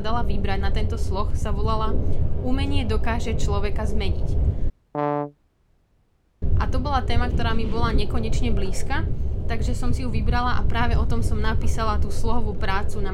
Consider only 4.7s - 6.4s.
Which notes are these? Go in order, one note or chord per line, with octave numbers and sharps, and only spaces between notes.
D3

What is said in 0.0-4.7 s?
dala vybrať na tento sloh, sa volala Umenie dokáže človeka zmeniť.